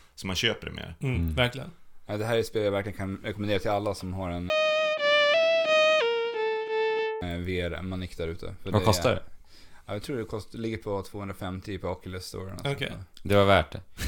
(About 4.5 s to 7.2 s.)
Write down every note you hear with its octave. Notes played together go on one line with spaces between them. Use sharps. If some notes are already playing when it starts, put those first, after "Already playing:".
Already playing: D#5
D5
E5
D#5
A#4
A4
A4